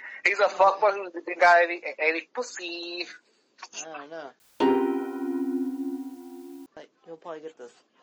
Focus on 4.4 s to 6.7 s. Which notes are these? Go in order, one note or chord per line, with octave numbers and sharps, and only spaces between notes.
C4 C#4 F4 G4 G#4 A#5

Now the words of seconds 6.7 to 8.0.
Like he'll probably get the